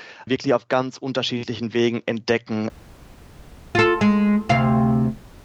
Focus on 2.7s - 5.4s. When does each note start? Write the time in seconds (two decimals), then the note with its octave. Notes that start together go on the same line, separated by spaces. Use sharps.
3.75 F4 A4
4.01 G#3
4.49 D2 C3 F5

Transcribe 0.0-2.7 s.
wirklich auf ganz unterschiedlichen Wegen entdecken.